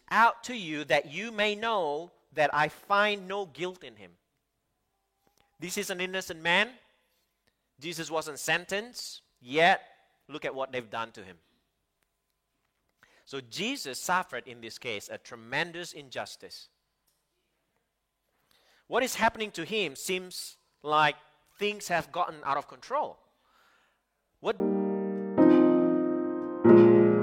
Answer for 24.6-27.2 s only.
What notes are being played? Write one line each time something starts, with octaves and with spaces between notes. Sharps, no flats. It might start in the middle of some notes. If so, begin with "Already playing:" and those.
Already playing: G3 A#3 D#4
F3 C4 D#4
A#2 F3 G#3